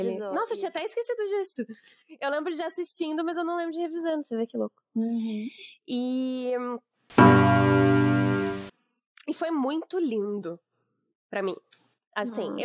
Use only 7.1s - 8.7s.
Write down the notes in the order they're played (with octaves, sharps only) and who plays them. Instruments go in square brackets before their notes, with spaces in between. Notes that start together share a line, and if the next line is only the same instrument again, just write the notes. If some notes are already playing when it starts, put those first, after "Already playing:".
[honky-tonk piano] G2 [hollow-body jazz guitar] B2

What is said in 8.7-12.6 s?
e foi muito lindo para mim. Assim, Ai.